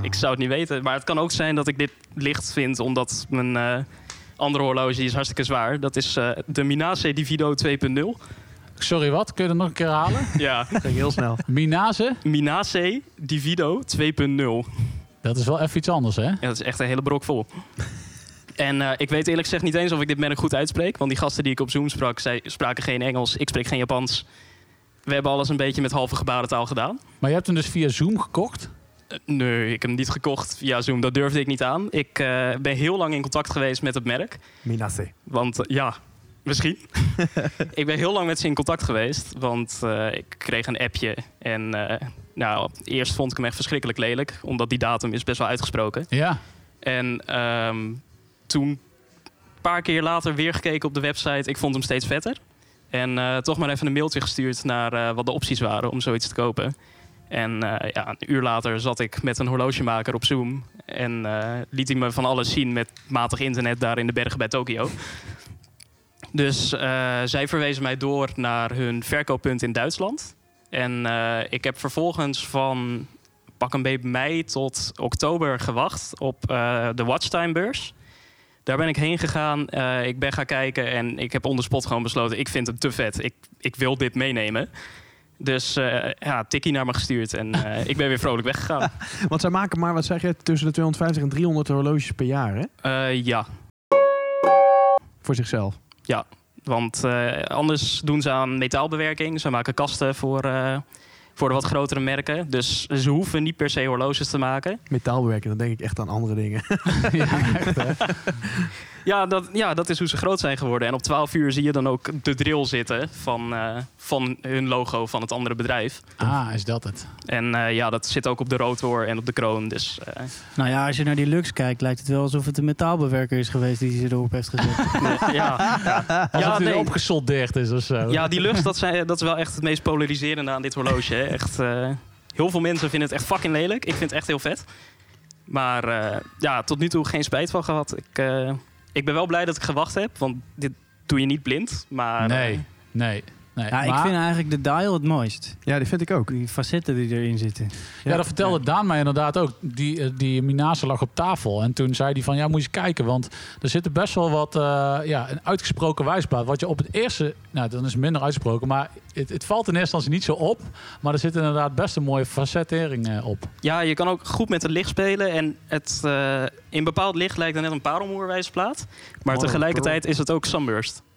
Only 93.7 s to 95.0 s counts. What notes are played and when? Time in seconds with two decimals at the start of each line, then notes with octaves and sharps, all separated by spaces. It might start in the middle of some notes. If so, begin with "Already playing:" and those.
93.92 C#5
94.43 C#5 G5